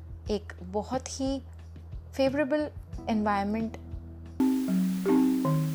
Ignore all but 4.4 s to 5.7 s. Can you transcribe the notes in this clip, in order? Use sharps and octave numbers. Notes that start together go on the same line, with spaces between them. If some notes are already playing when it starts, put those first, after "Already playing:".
Already playing: C4 D#4 G4
F#3
C4 D#4 G4
D#3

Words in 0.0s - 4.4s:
एक बहुत ही फेवरेबल एनवायरनमेंट